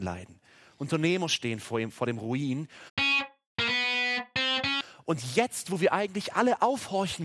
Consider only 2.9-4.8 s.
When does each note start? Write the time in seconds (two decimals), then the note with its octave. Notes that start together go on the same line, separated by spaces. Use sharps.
2.98 C#4
3.59 A#3
3.67 B3
4.36 C4
4.64 C#4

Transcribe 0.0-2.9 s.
leiden, Unternehmer stehen vor, ihm, vor dem Ruin.